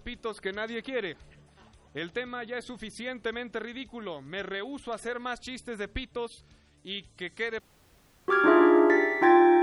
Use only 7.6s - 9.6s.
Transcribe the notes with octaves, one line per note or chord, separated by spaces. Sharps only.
F#4 G4 D6 F6 G#6
D4 D#4 F4 G#4 E5
G4 A6 B6
D#4 F4 G5 G#6 A6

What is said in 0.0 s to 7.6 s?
pitos que nadie quiere? El tema ya es suficientemente ridículo. Me rehúso a hacer más chistes de pitos y que quede